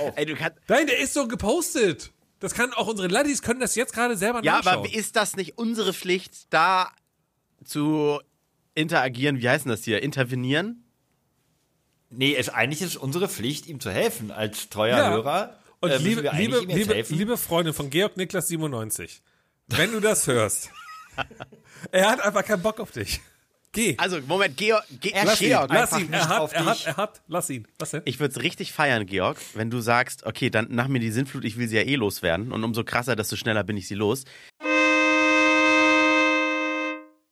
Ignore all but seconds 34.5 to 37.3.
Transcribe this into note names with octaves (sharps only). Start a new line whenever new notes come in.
D#4 C5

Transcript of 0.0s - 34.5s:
Ey, du kannst. Nein, der ist so gepostet. Das kann auch unsere Laddies können das jetzt gerade selber Ja, nachschauen. aber ist das nicht unsere Pflicht, da zu interagieren? Wie heißt denn das hier? Intervenieren? Nee, es, eigentlich ist es unsere Pflicht, ihm zu helfen. Als treuer Ja. Hörer. Und äh, liebe, liebe, liebe, liebe Freundin von Georg Niklas 97, wenn du das hörst, er hat einfach keinen Bock auf dich. Geh. Also, Moment, Georg. Ge Lass ihn. Georg. lass einfach ihn. Er nicht hat, auf er hat, dich. er hat, lass ihn. Was denn? Ich würde es richtig feiern, Georg, wenn du sagst, okay, dann nach mir die Sinnflut, ich will sie ja eh loswerden. Und umso krasser, desto schneller bin ich sie los.